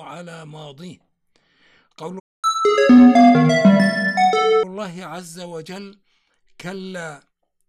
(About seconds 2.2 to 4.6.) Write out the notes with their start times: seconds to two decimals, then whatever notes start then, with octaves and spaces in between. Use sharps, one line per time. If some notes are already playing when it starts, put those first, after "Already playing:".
2.44 E6
2.65 G#4
2.78 C#5
2.89 B3
3.15 F5
3.35 D#3
3.49 E5
3.65 G3
3.80 A6
4.17 F#5
4.33 A4